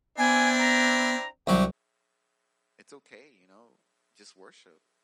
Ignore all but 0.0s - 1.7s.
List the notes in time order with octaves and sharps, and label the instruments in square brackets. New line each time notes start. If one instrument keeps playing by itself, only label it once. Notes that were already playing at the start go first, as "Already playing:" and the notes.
[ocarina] B3 [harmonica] C4 D4 E4 [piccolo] G#5
[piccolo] A#5
[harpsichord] C2 F#3 [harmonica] G4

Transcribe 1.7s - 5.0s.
it's okay, you know, just worship,